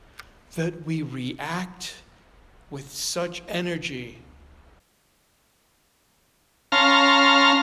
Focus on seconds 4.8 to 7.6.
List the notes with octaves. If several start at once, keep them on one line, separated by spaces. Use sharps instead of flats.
C#4 F5 A5 A#5 C6 F6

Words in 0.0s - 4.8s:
that we react with such energy